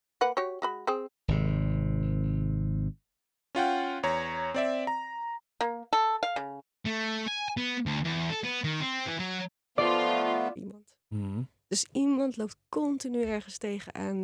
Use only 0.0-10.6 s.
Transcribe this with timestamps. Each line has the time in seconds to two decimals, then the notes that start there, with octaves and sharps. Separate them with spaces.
0.21 A#3 B4 F#5
0.37 F#4 G4 C#5
0.62 G#3 F#4 B5
0.87 C4 G#4
1.28 G#1 C3
3.55 C#4 F4 F#5 G5
4.03 E2 C#5 A#5
4.54 C4 D5 E5
4.87 A#5
5.61 A#3
5.93 A4
6.23 F5
6.36 C#3
6.86 A3
7.28 G#5
7.57 B3
7.86 D2
8.05 E2
8.30 A4
8.44 B3
8.64 D#3
8.80 C4
9.07 E3
9.20 F#3
9.78 F3 A3 B3 F4 D5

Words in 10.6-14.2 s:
iemand. Mhm. Dus iemand loopt continu ergens tegenaan